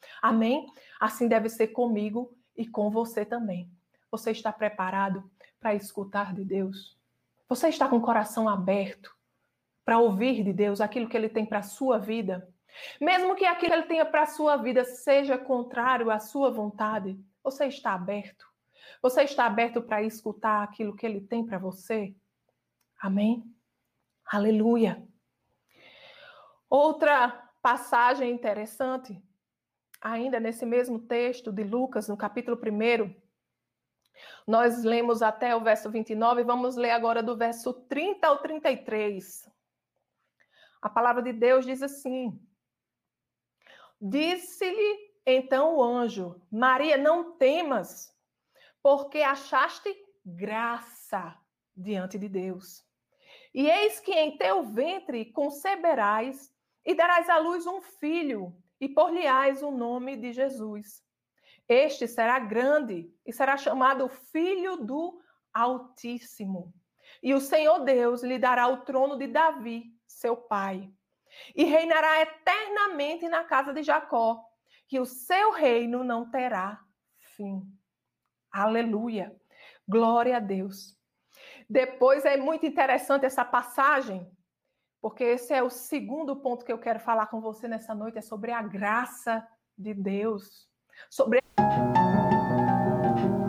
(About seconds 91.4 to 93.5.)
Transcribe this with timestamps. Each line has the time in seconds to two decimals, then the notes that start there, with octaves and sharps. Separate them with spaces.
91.58 C#2 G#5
91.77 B2
91.95 F#3 A5
92.13 C#2
92.31 C#2 A5
92.50 B2
92.58 G#5
92.67 F#3 G5
92.86 C#2
93.04 A#2 G5
93.23 G3